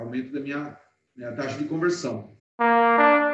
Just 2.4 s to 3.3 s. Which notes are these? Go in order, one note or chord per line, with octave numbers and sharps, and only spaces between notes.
A#3
D4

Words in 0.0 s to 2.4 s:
aumento da minha, minha, taxa de conversão.